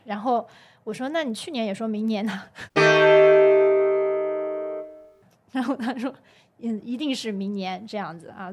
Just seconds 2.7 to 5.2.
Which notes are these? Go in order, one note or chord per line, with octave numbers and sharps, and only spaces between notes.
D#3 A3 G4